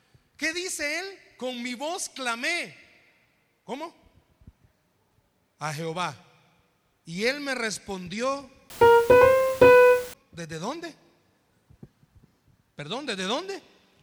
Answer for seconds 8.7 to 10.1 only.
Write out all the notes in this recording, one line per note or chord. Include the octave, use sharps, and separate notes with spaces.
A#4
B4
C5
B4